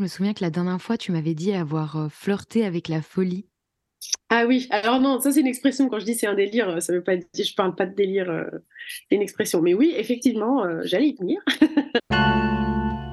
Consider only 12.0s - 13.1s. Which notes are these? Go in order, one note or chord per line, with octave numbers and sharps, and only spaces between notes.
C#2 A3 F4 F#4 A5 F#6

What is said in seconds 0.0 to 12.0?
je me souviens que la dernière fois tu m'avais dit avoir euh, flirté avec la folie. Ah oui, alors non, ça c'est une expression. Quand je dis c'est un délire, euh, ça veut pas dire, je parle pas de délire, euh, c'est une expression. Mais oui, effectivement, euh, j'allais y venir.